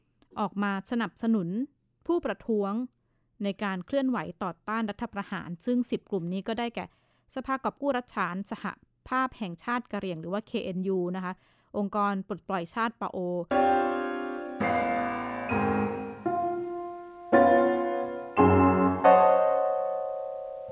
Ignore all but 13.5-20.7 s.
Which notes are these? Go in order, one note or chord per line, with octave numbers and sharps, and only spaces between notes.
C4 D4 F4 G4 C#5
A1 B3 F5 C7
D2 G#2 C4 A#4 D#7
F4
B3 C#4 F4 C6 A6
F#2 G#4 C6 E7
C5 C#5 D#5 F#5 A5